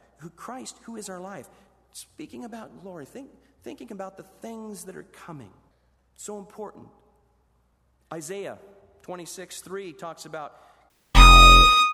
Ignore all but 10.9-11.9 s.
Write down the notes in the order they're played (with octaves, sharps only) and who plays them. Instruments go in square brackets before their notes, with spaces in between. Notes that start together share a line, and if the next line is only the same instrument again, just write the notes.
[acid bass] F1 [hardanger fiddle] D#6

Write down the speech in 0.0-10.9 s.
Who, Christ, who is our life? Speaking about glory, think, thinking about the things that are coming. So important. Isaiah 26 3 talks about